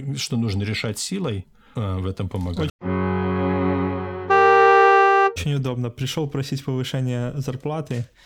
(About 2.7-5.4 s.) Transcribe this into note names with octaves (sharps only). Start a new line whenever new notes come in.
F#2 C#3 F#3
G4 A#4